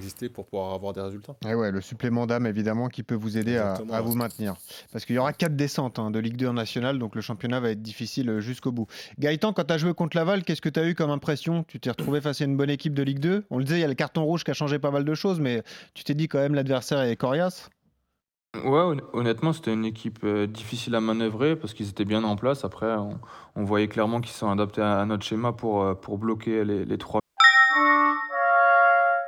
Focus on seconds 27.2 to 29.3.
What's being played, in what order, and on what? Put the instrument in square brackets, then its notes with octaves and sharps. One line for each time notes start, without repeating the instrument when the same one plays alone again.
[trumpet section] G5 [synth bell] E6 A#6
[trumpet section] D4 C#6
C#5 F5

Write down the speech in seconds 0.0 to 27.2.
exister, pour pouvoir avoir des résultats. Et ouais, le supplément d'âme, évidemment, qui peut vous aider à, à, vous maintenir. Parce qu'il y aura quatre descentes hein, de Ligue 2 en national, donc le championnat va être difficile jusqu'au bout. Gaëtan, quand tu as joué contre Laval, qu'est-ce que tu as eu comme impression? Tu t'es retrouvé face à une bonne équipe de Ligue 2 On le disait, il y a le carton rouge qui a changé pas mal de choses, mais tu t'es dit quand même l'adversaire est coriace Ouais, honnêtement, c'était une équipe euh, difficile à manœuvrer parce qu'ils étaient bien en place. Après, on, voyait clairement qu'ils sont adaptés à, notre schéma pour, euh, pour bloquer les, trois